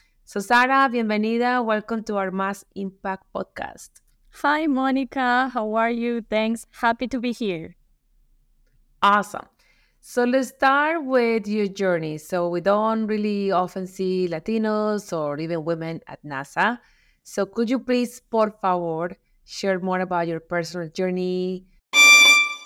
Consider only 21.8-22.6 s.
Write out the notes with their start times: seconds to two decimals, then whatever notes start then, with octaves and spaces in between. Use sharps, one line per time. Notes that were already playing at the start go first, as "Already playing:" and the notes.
21.95 D6